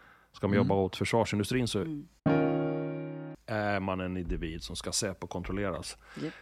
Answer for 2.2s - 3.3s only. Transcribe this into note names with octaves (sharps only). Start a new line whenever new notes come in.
D#3 C#4 F4 A#4